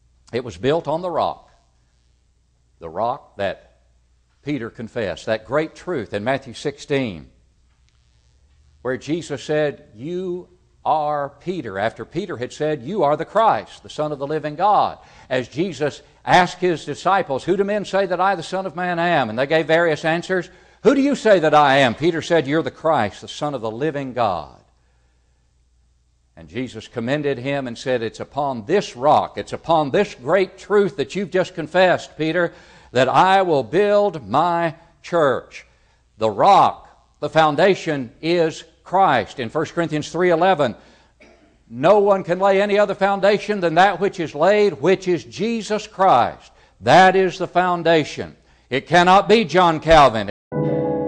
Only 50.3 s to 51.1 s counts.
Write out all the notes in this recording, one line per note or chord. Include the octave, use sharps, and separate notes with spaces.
D#2 C#3 G#3 C#4 E4 B4
C#5
G#5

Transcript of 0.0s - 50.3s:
It was built on the rock, the rock that Peter confessed, that great truth in Matthew 16, where Jesus said, You are Peter, after Peter had said, You are the Christ, the Son of the living God. As Jesus asked his disciples, Who do men say that I, the Son of Man, am? And they gave various answers. Who do you say that I am? Peter said, You're the Christ, the Son of the living God. And Jesus commended him and said, It's upon this rock, it's upon this great truth that you've just confessed, Peter, that I will build my church. The rock, the foundation is Christ. In 1 Corinthians 3:11, no one can lay any other foundation than that which is laid, which is Jesus Christ. That is the foundation. It cannot be John Calvin.